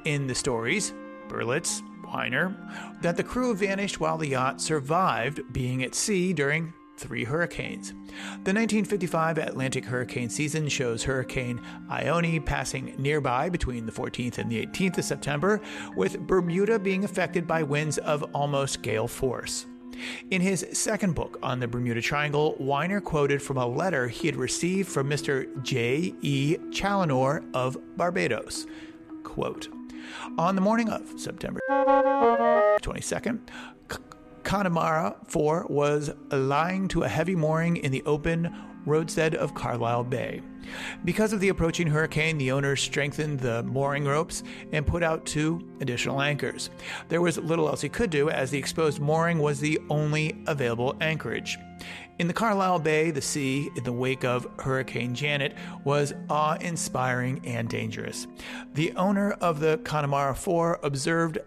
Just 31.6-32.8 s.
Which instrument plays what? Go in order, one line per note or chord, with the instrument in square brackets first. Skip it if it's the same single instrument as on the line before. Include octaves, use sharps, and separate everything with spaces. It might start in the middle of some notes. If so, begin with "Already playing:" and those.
Already playing: [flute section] C5
[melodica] C#4
C#4
C#4
[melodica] A#3 [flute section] A#4
[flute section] C#5
[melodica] A#3
[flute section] D#5
[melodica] G#4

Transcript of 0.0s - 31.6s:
in the stories, Berlitz, Winer, that the crew vanished while the yacht survived being at sea during three hurricanes. The 1955 Atlantic hurricane season shows Hurricane Ione passing nearby between the 14th and the 18th of September, with Bermuda being affected by winds of almost gale force. In his second book on the Bermuda Triangle, Winer quoted from a letter he had received from Mr. J. E. Challenor of Barbados. Quote, on the morning of September